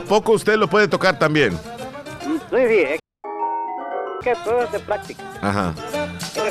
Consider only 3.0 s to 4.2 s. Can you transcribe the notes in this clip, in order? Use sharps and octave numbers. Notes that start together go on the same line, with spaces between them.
E4 G#4 D#5 E5 G#5
C5 G5 A#5
F4 F#5
D4 C5 C#5 F5 D6
G4 A4 B4 C#5 D5 F#5
F#4 A#4 C6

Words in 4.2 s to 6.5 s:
que todo es de práctica. Ajá. Es de